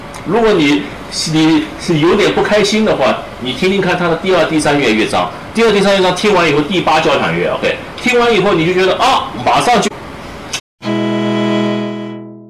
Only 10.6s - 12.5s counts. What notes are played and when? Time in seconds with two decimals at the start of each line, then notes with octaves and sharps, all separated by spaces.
10.82 B2 G#3 E4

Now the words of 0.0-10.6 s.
如果你你是有点不开心的话，你听听看他的第二、第三乐乐章。第二、第三乐章听完以后，第八交响乐，OK，听完以后你就觉得啊，马上就